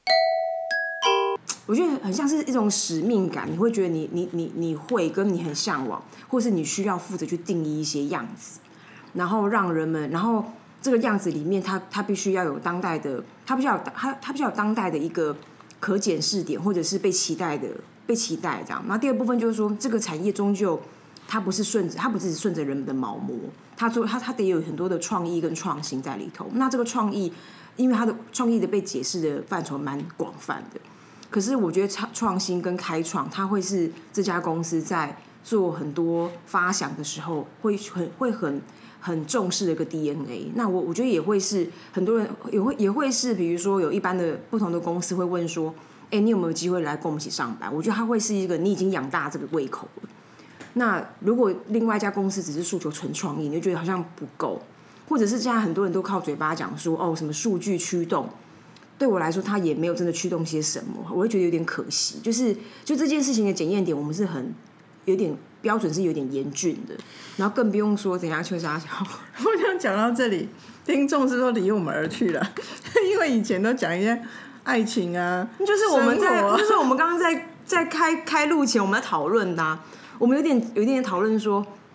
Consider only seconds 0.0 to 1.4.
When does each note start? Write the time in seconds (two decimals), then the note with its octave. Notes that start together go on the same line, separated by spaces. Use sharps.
0.07 E5 F#5
0.71 G#6
1.02 G4 A#4 G5 B5 C6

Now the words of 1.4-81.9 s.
我觉得很像是一种使命感。你会觉得你你你你会跟你很向往，或是你需要负责去定义一些样子，然后让人们，然后这个样子里面，它它必须要有当代的，它必须要它它必须要有当代的一个可检视点，或者是被期待的被期待这样。然后第二部分就是说，这个产业终究。它不是顺着，它不是顺着人们的毛摸，它做它它得有很多的创意跟创新在里头。那这个创意，因为它的创意的被解释的范畴蛮广泛的，可是我觉得创创新跟开创，它会是这家公司在做很多发想的时候，会很会很 很重视的一个 DNA。那我我觉得也会是很多人也会也会是，比如说有一般的不同的公司会问说，哎，你有没有机会来跟我们一起上班？我觉得它会是一个你已经养大这个胃口了。那如果另外一家公司只是诉求纯创意，你就觉得好像不够，或者是现在很多人都靠嘴巴讲说哦什么数据驱动，对我来说他也没有真的驱动些什么，我会觉得有点可惜。就是就这件事情的检验点，我们是很有点标准是有点严峻的，然后更不用说怎样秋沙小。我想讲到这里，听众是说离我们而去了，因为以前都讲一些爱情啊，就是我们在，就是我们刚刚在在开开录前我们在讨论的啊、我们有点有一点讨论说。